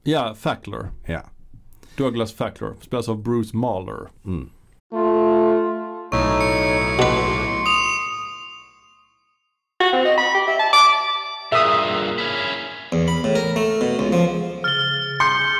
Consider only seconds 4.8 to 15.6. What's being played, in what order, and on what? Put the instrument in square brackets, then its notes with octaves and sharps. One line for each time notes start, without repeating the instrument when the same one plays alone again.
[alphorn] A3 [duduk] F4
[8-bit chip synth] B1 A2 [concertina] D#4 A4 C#5 [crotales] C#6
[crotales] C#7
[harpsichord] B2 B4 [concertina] C6 D6
[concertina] C6
[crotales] D#6 F7
[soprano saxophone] F#4
C4
D#5
B5
G4
E5
A5
D6
[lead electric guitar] G2 A#2 [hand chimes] G#4 A#4 F#6 [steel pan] E5 D#6
[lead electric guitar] C#4 E4
[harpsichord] E2
B5
A2
A#4
A3
B2
C#2
F3
[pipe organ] C#3 A6 [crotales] F6 G7
[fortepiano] C6 [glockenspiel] G6 C#7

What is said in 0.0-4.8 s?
Ja, Fackler. Ja. Douglas Fackler, spelas av Bruce Mahler. Mm.